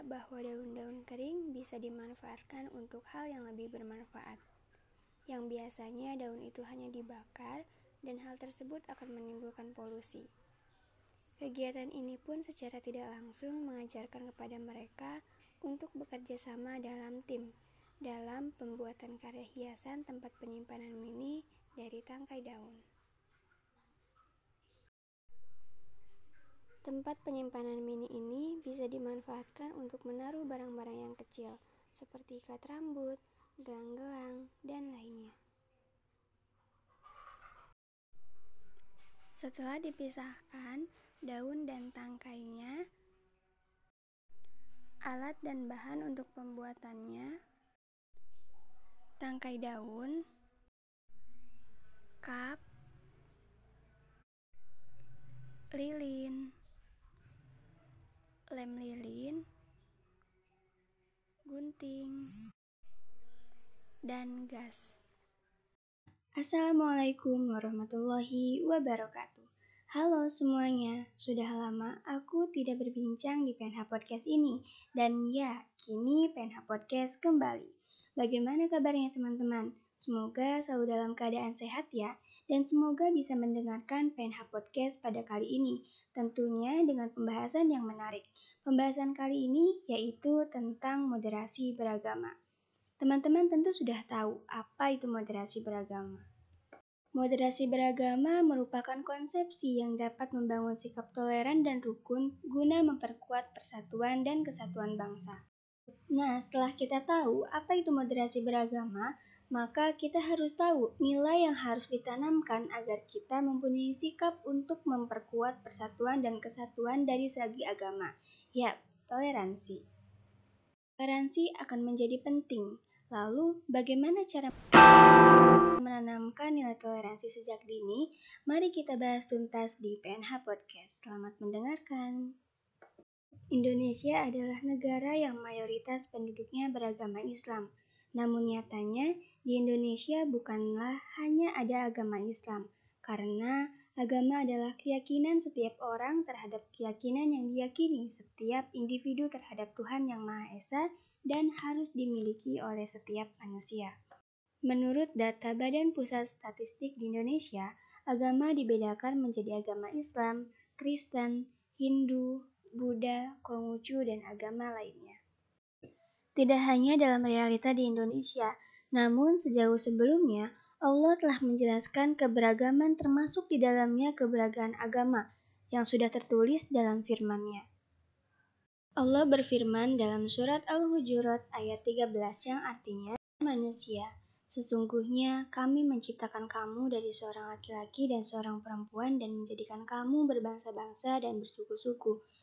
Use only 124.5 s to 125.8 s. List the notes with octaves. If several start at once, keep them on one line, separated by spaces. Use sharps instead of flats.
A#2 E3 F3 G4 A5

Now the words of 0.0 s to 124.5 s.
bahwa daun-daun kering bisa dimanfaatkan untuk hal yang lebih bermanfaat. Yang biasanya daun itu hanya dibakar, dan hal tersebut akan menimbulkan polusi. Kegiatan ini pun secara tidak langsung mengajarkan kepada mereka untuk bekerja sama dalam tim dalam pembuatan karya hiasan tempat penyimpanan mini dari tangkai daun. Tempat penyimpanan mini ini bisa dimanfaatkan untuk menaruh barang-barang yang kecil, seperti ikat rambut, gelang-gelang, dan lainnya. Setelah dipisahkan daun dan tangkainya, alat dan bahan untuk pembuatannya, tangkai daun, kap, lilin, lem lilin, gunting, dan gas. Assalamualaikum warahmatullahi wabarakatuh. Halo semuanya, sudah lama aku tidak berbincang di PNH Podcast ini. Dan ya, kini PNH Podcast kembali. Bagaimana kabarnya teman-teman? Semoga selalu dalam keadaan sehat ya, dan semoga bisa mendengarkan PNH Podcast pada kali ini, tentunya dengan pembahasan yang menarik. Pembahasan kali ini yaitu tentang moderasi beragama. Teman-teman tentu sudah tahu apa itu moderasi beragama. Moderasi beragama merupakan konsepsi yang dapat membangun sikap toleran dan rukun guna memperkuat persatuan dan kesatuan bangsa. Nah, setelah kita tahu apa itu moderasi beragama, maka kita harus tahu nilai yang harus ditanamkan agar kita mempunyai sikap untuk memperkuat persatuan dan kesatuan dari segi agama. Ya, toleransi. Toleransi akan menjadi penting. Lalu, bagaimana cara